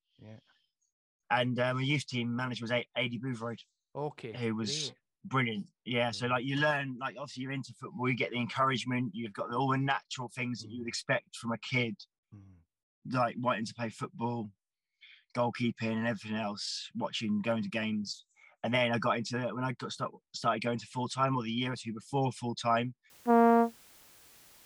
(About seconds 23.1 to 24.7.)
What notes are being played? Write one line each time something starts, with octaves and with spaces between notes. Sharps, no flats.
A#3